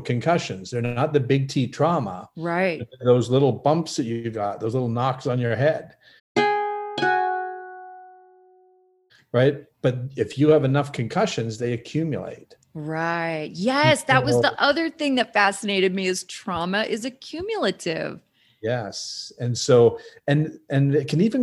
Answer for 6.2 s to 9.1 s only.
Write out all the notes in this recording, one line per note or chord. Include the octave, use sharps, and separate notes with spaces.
G#4 G5 G#5
F#4 G#5